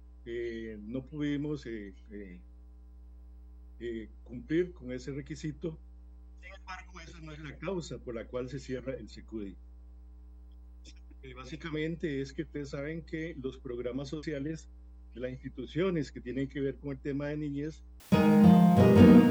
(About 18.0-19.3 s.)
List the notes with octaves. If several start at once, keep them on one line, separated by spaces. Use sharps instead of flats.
D#3 G#3
F3
B2 G#3 G4 A#4 D#5
D#3 F#3 A#3 B3 D#4